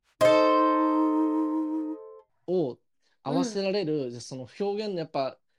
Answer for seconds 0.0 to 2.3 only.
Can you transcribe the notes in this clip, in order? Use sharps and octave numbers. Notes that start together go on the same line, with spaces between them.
D#4 A4 C5 D#5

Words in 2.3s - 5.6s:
を合わせられる、その表現のやっぱ